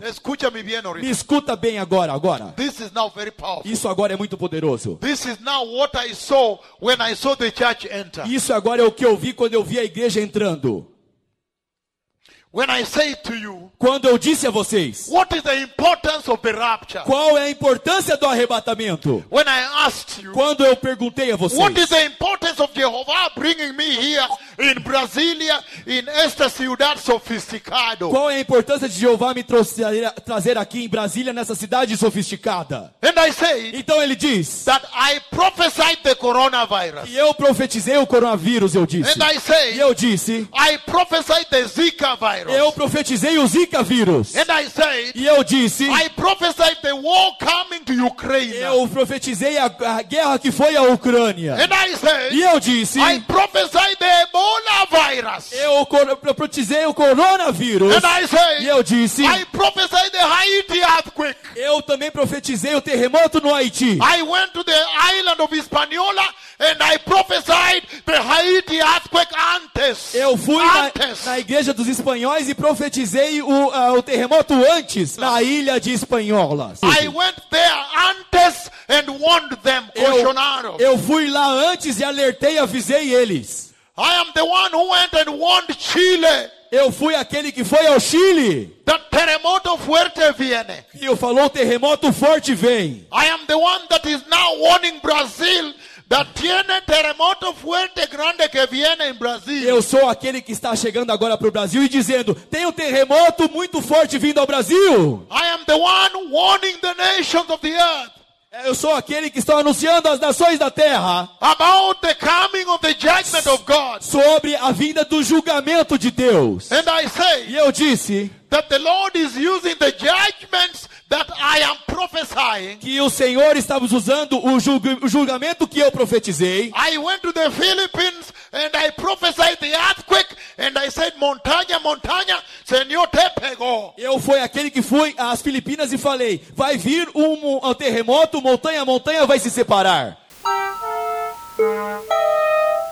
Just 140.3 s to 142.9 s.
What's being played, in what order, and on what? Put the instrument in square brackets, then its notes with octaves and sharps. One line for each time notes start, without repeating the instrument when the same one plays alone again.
[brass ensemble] G4 [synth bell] A#5 E6
[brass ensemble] A4 F5
[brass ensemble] G#3 [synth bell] A4
[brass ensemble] D#5 [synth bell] E5 G5 E6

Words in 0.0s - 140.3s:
Escúchame bien Me escuta bem agora, agora. This is now very powerful. Isso agora é muito poderoso. This is now what I saw when I saw the church enter. Isso agora é o que eu vi quando eu vi a igreja entrando. When I say to you, Quando eu disse a vocês, what is the importance of the rapture? qual é a importância do arrebatamento? When I asked you, Quando eu perguntei a what is vocês, the importance of Jehovah bringing me here in Brasilia, in esta ciudad sofisticado? qual é a importância de Jeová me trouxer- trazer aqui em Brasília, nessa cidade sofisticada? And I say Então ele diz, that I prophesied the coronavirus. e eu profetizei o coronavírus, eu disse. And I say E eu disse, I prophesied the Zika virus. Eu profetizei o Zika vírus. And I say E eu disse, I prophesied the war coming to Ukraine. eu profetizei a, a guerra que foi a Ucrânia. And I say E eu disse, I prophesied the Ebola virus. eu cor- profetizei o coronavírus. And I E say eu disse, I prophesied the Haiti earthquake. eu também profetizei o terremoto no Haiti. I went to the island of Hispaniola and I prophesied the Haiti earthquake antes. Eu fui na, antes. na igreja dos espanhóis e profetizei o, ah, o terremoto antes na ilha de Espanhola. I went there antes and warned them. Eu, eu fui lá antes e alertei, avisei eles. I am the one who went and warned Chile. Eu fui aquele que foi ao Chile terremoto fuerte viene. e eu falou terremoto forte vem. I am the one that is now warning Brazil Eu sou aquele que está chegando agora para o Brasil e dizendo: tem um terremoto muito forte vindo ao Brasil. I am the one warning the nations of the earth Eu sou aquele que está anunciando às nações da terra about the coming of the judgment of God. sobre a vinda do julgamento de Deus. And I E eu disse that the Lord is using the judgments that I am prophesying. que o Senhor estava usando o, julg- o julgamento que eu profetizei. I went to the Philippines and I prophesied the earthquake and I said, montaña, montaña, Señor te pegó. Eu fui aquele que fui às Filipinas e falei: vai vir um, um terremoto, montanha, montanha vai se separar.